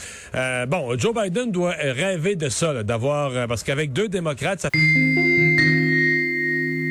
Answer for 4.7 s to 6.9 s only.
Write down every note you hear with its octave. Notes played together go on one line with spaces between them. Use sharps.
D#3 C7
C4
F4
D#3
D#3 A#6